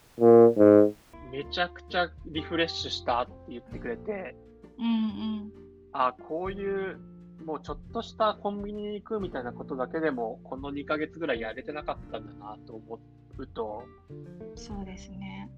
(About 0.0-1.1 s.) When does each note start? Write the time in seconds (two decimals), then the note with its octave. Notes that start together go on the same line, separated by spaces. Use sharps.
0.20 A#2
0.57 G#2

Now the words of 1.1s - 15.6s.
めちゃくちゃリフレッシュしたって言ってくれて、うんうん、あこういう もうちょっとしたコンビニに行くみたいなことだけでも、この2ヶ月ぐらいやれてなかったんだなと思 うと、そうですね。